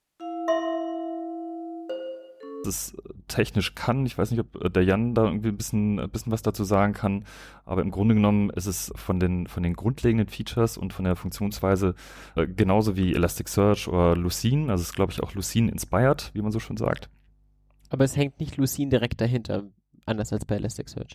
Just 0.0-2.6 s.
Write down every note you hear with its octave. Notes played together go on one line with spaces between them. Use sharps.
E4 F5
E5 C6
C5
C#4 A4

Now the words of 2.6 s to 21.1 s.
es technisch kann. Ich weiß nicht, ob der Jan da irgendwie ein bisschen, ein bisschen was dazu sagen kann, aber im Grunde genommen ist es von den, von den grundlegenden Features und von der Funktionsweise äh, genauso wie Elasticsearch oder Lucene, also es ist glaube ich auch Lucene inspired, wie man so schon sagt. Aber es hängt nicht Lucene direkt dahinter, anders als bei Elasticsearch.